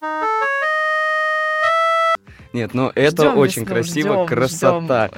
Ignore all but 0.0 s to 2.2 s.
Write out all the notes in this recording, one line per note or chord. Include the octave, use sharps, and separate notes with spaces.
D#4
A4
C#5
D#5
E5